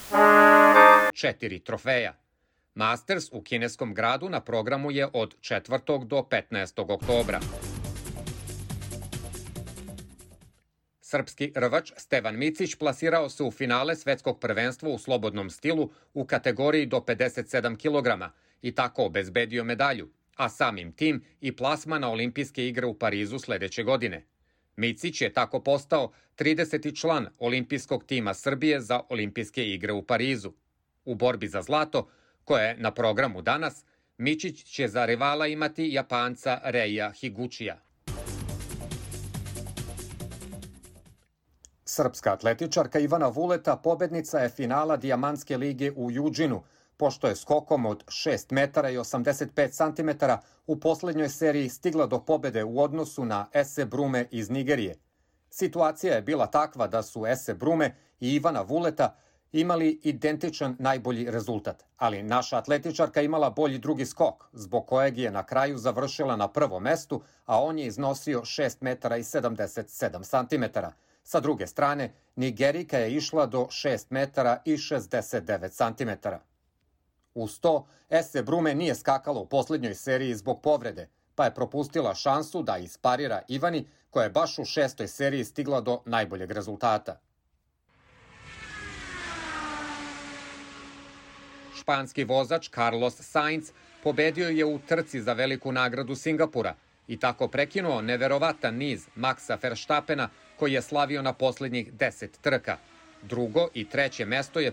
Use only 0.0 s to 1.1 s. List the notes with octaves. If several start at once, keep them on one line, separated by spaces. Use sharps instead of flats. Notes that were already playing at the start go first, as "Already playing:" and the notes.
G#3 D4
D#4 C5 A5 D6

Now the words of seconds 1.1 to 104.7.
četiri trofeja. Masters u kineskom gradu na programu je od 4. do 15. oktobra. Srpski rvač Stevan Micić plasirao se u finale svetskog prvenstva u slobodnom stilu u kategoriji do 57 kg i tako obezbedio medalju, a samim tim i plasma na olimpijske igre u Parizu sledeće godine. Micić je tako postao 30. član olimpijskog tima Srbije za olimpijske igre u Parizu. U borbi za zlato, koja je na programu danas, Mičić će za rivala imati Japanca Reija Higučija. Srpska atletičarka Ivana Vuleta pobednica je finala Dijamantske lige u Juđinu, pošto je skokom od 6 metara i 85 cm u poslednjoj seriji stigla do pobede u odnosu na Ese Brume iz Nigerije. Situacija je bila takva da su Ese Brume i Ivana Vuleta imali identičan najbolji rezultat, ali naša atletičarka imala bolji drugi skok, zbog kojeg je na kraju završila na prvom mestu, a on je iznosio 6 metara i 77 cm. Sa druge strane, Nigerika je išla do 6 metara i 69 cm. Uz to, Ese Brume nije skakala u poslednjoj seriji zbog povrede, pa je propustila šansu da isparira Ivani, koja je baš u šestoj seriji stigla do najboljeg rezultata. Španski vozač Carlos Sainz pobedio je u trci za veliku nagradu Singapura i tako prekinuo neverovatan niz Maxa Verstappena koji je slavio na poslednjih 10 trka. Drugo i treće mesto je